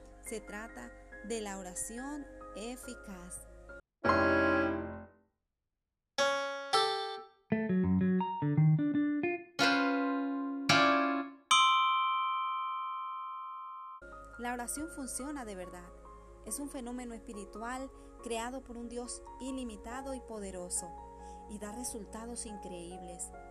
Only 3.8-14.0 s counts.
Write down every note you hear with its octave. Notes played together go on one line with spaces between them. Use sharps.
F1 C#4 D#4 E4 G4 C6
C#4
G4 A4
A3
F#3
F#2
F#3
A#5
D3
D#3
D4
D4
F4
C#4 F4 B4 C5
C#4 E4 F4 C#5 D5 G5
C6 D#6 E6 D7 G7